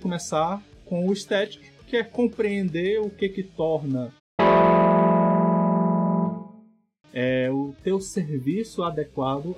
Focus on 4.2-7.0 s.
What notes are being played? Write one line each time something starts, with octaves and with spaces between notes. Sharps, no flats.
F3 G3 A3 G#5 B5 D#6